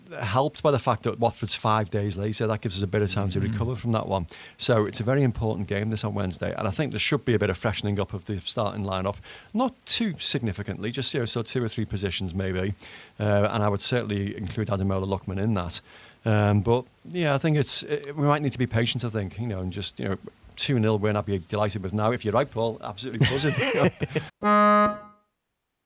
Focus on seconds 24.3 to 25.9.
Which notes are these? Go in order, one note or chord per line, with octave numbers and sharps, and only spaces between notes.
G#3 G#4